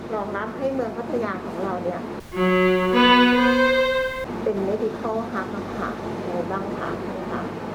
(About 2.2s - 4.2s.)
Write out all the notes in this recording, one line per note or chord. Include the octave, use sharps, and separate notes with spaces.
F#3
B3 B4
C5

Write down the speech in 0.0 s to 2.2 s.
รองรับให้เมืองพัทยาของเราเนี่ย